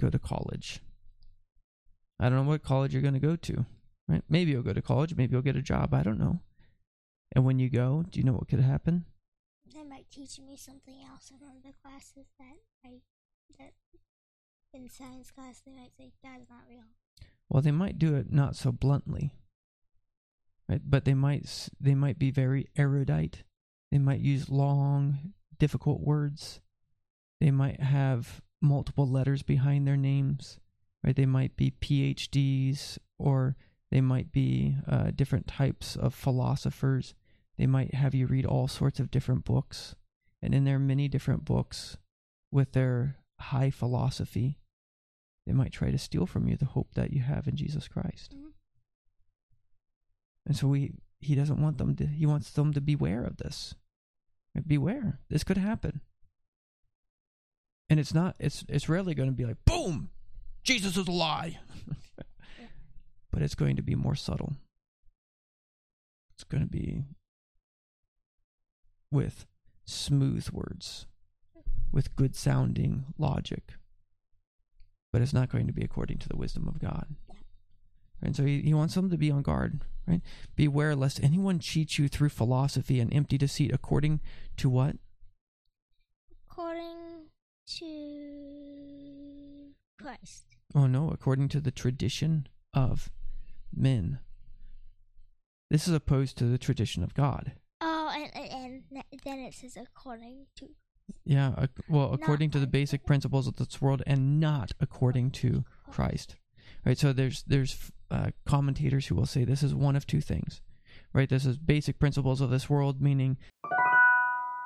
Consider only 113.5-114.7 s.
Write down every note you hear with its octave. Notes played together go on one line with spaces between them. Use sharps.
D6
F#5
B5
D#6
F#6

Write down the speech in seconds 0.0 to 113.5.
go to college. I don't know what college you're going to go to, right? Maybe you'll go to college, maybe you'll get a job, I don't know. And when you go, do you know what could happen? They might teach me something else in one of the classes that I that in science class they might say that's not real. Well, they might do it not so bluntly, right? But they might they might be very erudite. They might use long, difficult words. They might have multiple letters behind their names, right? They might be PhDs or they might be uh, different types of philosophers. They might have you read all sorts of different books, and in their many different books, with their high philosophy, they might try to steal from you the hope that you have in Jesus Christ. Mhm. And so we he doesn't want them to he wants them to beware of this. Beware. This could happen. And it's not it's it's rarely going to be like boom, Jesus is a lie. but it's going to be more subtle. It's going to be with smooth words, with good sounding logic. But it's not going to be according to the wisdom of God. And so he, he wants them to be on guard, right? Beware lest anyone cheat you through philosophy and empty deceit according to what? According to Christ. Oh no, according to the tradition of men. This is opposed to the tradition of God. Oh, and, and, and then it says according to Yeah, well, Not according to the basic principles of this world and not according to Christ. Right? So there's there's uh, commentators who will say this is one of two things. Right? This is basic principles of this world, meaning